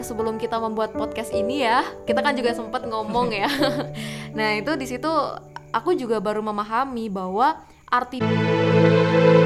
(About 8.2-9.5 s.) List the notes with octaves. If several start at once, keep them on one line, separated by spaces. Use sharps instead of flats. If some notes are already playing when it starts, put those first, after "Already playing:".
Already playing: A2 E3 A4 B4
C5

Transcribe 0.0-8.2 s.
sebelum kita membuat podcast ini ya kita kan juga sempat ngomong ya. Nah itu di situ aku juga baru memahami bahwa arti